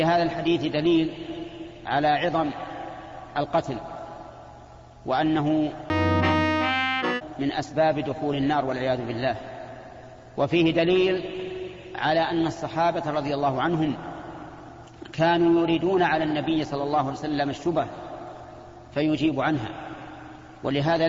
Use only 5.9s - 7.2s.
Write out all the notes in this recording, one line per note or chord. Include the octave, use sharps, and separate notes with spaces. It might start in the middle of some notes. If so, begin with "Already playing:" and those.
Already playing: F#2 E3 B3 D#4
F#3 C4 D#4
C4
D#3 F#3 B3